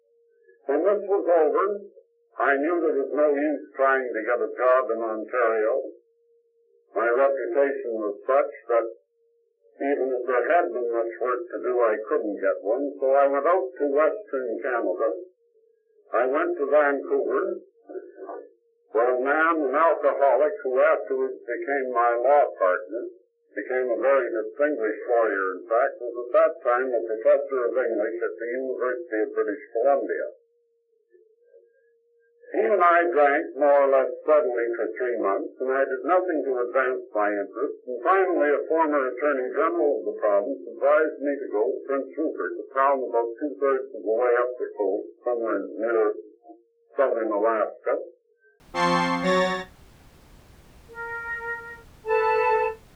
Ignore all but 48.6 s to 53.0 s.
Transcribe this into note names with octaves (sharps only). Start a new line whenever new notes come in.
F3 C4 A5 C6 C#6 C7
F#3 C#5 A6 A#6
A#4
A4 B4 A5